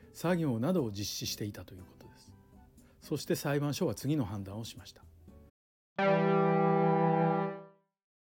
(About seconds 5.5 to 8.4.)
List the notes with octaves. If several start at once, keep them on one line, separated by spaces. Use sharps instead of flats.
E3 G3